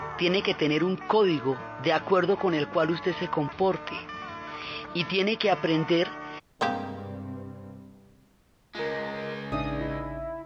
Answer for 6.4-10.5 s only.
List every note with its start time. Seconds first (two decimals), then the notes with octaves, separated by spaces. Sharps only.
6.61 G2 C3 G#3 A#3 C4 G4
8.75 C#2 G#3 F4 A#4
9.52 A1 C#3 D4 D#4 G#4 E5 D#6
9.80 E4